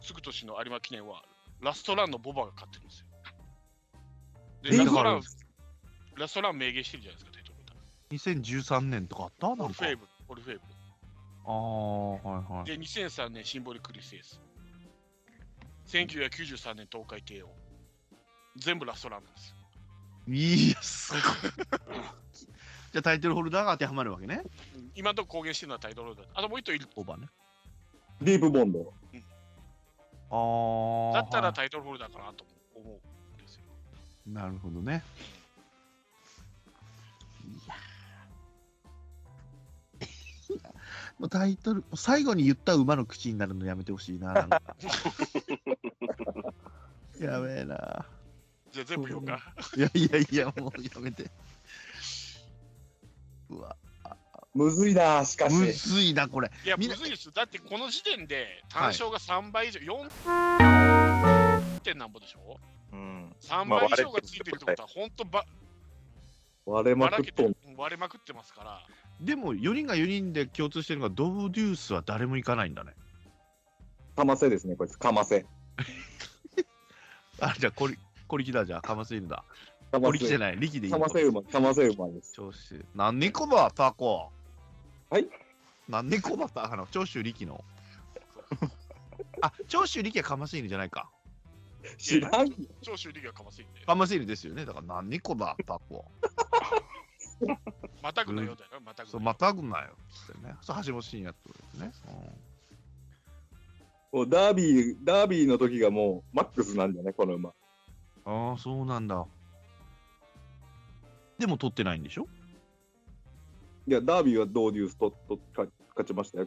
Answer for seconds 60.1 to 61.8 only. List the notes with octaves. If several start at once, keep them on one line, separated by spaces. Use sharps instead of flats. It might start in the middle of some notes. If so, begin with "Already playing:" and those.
F4
F#2 B3 D#4 A#4 F#5
F3 A4 C#5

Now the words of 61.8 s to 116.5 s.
点なんぼでしょ？うん。?3 まあ倍以上がついてるってことは、本当ば 割れまくっ。割れまくってますから、でも、4人が4人で共通してるのが、ドーデュースは誰も行かないんだね。かませですね、こいつ。かませ。あ、じゃあ、こり、こりきだ、じゃあ、かますいるだ。かませ。こりきじゃない、力でいいのかませ馬、かませ馬です。長州。何猫ば、タコ。はい。何猫ば、タコの、長州力の。あ、長州力はかますいるじゃないか。知らんよ。長州力がかませんで、かますいるですよね。だから、何猫ば、タコ。またぐのようだよ、またぐそう、またぐなよ。つってね。そう、橋本真也ってことですね。もうダービー、ダービーの時がもうマックスなんだね、この馬。うん、ああ、そうなんだ。でも、取ってないんでしょ？いや、ダービーはドーデュースととか勝ちましたよ。